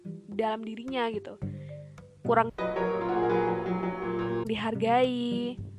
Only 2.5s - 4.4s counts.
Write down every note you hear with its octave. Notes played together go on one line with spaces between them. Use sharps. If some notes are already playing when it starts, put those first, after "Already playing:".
F#3 B4 D#5
F#3 A#4 C#5
A#2
F4
F#4
A#2 G#4
A#4
F#3 G#4 B4
F#3
F#3
F#3
A#2
A#2